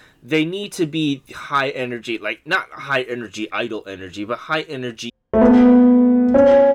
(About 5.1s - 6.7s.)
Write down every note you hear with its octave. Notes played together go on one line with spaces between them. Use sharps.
A3
B3
C#4